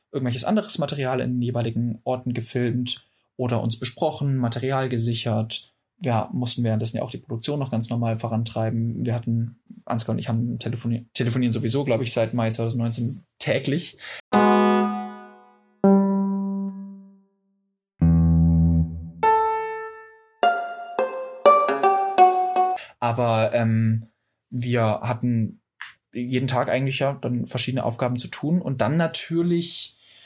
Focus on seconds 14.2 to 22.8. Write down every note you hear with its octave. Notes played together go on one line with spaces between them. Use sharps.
G#3 B3 F#4
G3
E2
A4
F5
C5
D5
C#3
G4
F#4
F#4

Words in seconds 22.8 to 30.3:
Aber ähm, wir hatten jeden Tag eigentlich ja dann verschiedene Aufgaben zu tun und dann natürlich